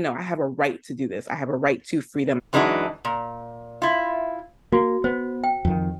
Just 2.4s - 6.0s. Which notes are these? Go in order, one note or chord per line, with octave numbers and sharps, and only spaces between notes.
F#2 E3 G#3 D4 D#4 F#4
A#2
E4 F4
A#3 F#4
B3 C5
G5
F2 D#3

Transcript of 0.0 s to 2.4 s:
no, I have a right to do this. I have a right to freedom.